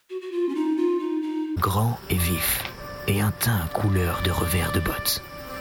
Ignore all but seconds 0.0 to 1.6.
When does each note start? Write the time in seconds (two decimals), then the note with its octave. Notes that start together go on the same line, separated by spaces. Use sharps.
0.10 F#4
0.21 F#4
0.32 F4
0.49 C#4
0.55 D#4
0.77 F4
1.00 D#4
1.22 D#4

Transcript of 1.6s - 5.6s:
grands et vifs, et un teint couleur de revers de bottes.